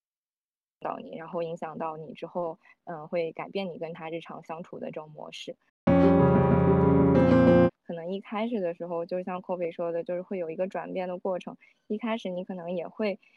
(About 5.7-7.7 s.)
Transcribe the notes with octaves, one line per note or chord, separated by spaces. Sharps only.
F2 C#4
G3
C#3
F2
F2
G3
C#3
F2
A#2 C4
A#2 C4
F3 C4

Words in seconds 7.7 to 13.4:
可能一开始的时候，就像 Kobe 说的，就是会有一个转变的过程。一开始你可能也会，